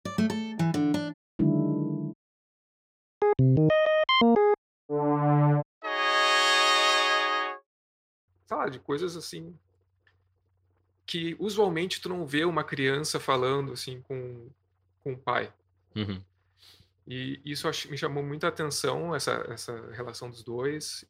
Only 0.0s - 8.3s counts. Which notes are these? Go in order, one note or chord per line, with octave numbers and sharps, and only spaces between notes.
D5
A3
A4
E3
D3
D4
D3 D#3 F#3 G#3 D4 E4
G#4
C3
D#3
D#5
D#5
C6
A#3
G#4
D3
D#4 F#4 G#4 C#5 D#5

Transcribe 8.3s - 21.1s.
sei lá, de coisas assim que usualmente tu não vê uma criança falando assim com com o pai. Uhum. E isso me chamou muita atenção, essa, essa relação dos dois.